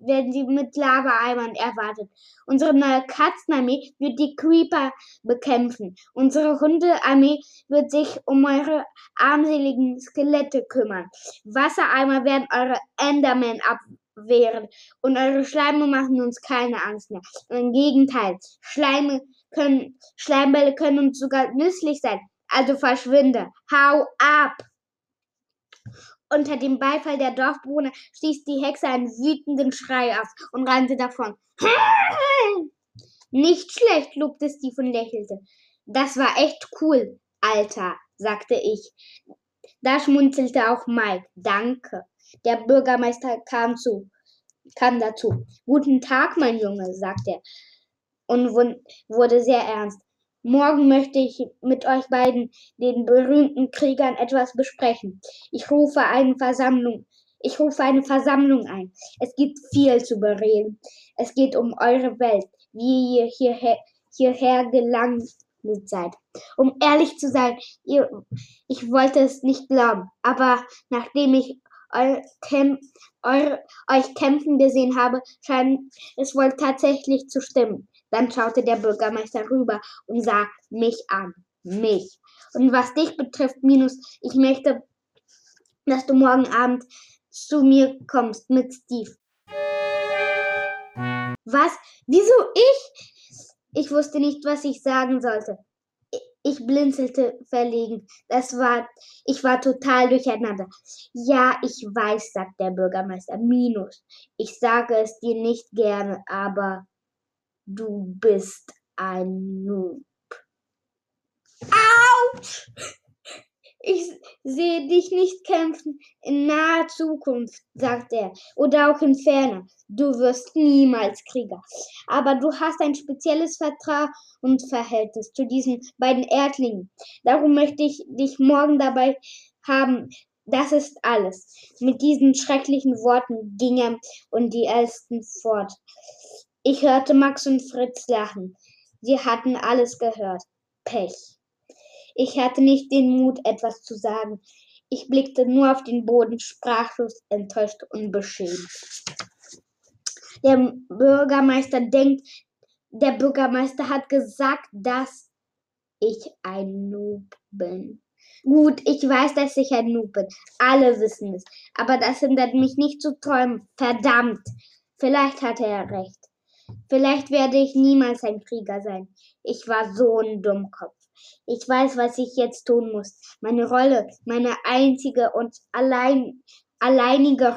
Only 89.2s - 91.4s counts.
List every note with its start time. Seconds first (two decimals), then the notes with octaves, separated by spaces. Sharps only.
89.52 G#4 D5
90.10 G5
90.97 B2 F#4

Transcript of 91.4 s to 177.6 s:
Was? Wieso ich? Ich wusste nicht, was ich sagen sollte. Ich blinzelte verlegen. Das war, ich war total durcheinander. Ja, ich weiß, sagt der Bürgermeister. Minus. Ich sage es dir nicht gerne, aber du bist ein Noob. Autsch! Ich sehe dich nicht kämpfen in naher Zukunft, sagt er, oder auch in ferner. Du wirst niemals Krieger. Aber du hast ein spezielles Vertrauensverhältnis zu diesen beiden Erdlingen. Darum möchte ich dich morgen dabei haben. Das ist alles. Mit diesen schrecklichen Worten ging er und die Ältesten fort. Ich hörte Max und Fritz lachen. Sie hatten alles gehört. Pech. Ich hatte nicht den Mut, etwas zu sagen. Ich blickte nur auf den Boden, sprachlos, enttäuscht und beschämt. Der Bürgermeister denkt, der Bürgermeister hat gesagt, dass ich ein Noob bin. Gut, ich weiß, dass ich ein Noob bin. Alle wissen es. Aber das hindert mich nicht zu träumen. Verdammt. Vielleicht hatte er recht. Vielleicht werde ich niemals ein Krieger sein. Ich war so ein Dummkopf. Ich weiß, was ich jetzt tun muss. Meine Rolle, meine einzige und allein, alleinige